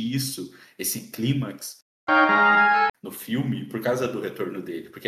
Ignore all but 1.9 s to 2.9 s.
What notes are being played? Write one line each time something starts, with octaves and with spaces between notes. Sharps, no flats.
D#4 C#5 F5 G5
G#3 F5 A#5
G#5
A4